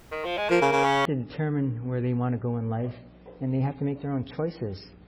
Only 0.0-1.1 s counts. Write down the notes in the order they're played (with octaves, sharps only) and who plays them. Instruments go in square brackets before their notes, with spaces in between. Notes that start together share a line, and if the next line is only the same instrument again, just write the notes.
[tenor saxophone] D#3
F3
G#3
[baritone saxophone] F3 [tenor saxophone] A#3
[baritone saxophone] C#3
C#3
[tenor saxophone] C#4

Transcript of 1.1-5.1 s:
to determine where they want to go in life, and they have to make their own choices